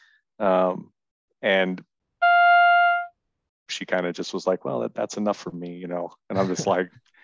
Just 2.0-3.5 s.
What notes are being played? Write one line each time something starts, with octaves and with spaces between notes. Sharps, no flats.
F5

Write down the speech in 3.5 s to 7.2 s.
she kind of just was like, "Well, that, that's enough for me," you know. And I'm just like,